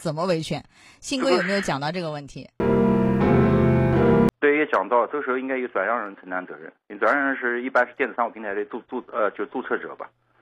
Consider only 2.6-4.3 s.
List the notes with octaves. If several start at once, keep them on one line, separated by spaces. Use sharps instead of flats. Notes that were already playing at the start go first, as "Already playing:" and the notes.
Already playing: F2 C3 G3 A#3 E4
E2 C3 F3 A3 C4
E3 G3 A#3